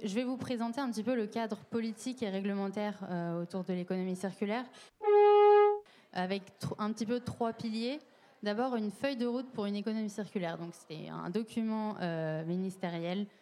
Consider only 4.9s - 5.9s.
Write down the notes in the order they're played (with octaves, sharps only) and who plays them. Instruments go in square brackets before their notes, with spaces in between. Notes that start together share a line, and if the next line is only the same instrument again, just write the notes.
[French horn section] G#4